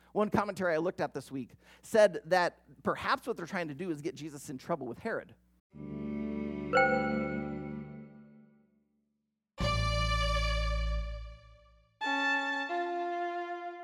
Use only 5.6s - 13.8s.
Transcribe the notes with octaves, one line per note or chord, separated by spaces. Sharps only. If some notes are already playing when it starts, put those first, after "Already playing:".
D2 G3 A3
B4 C5 G5
A1 D5
C#4 A5
F4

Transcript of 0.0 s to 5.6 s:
One commentary I looked at this week said that perhaps what they're trying to do is get Jesus in trouble with Herod.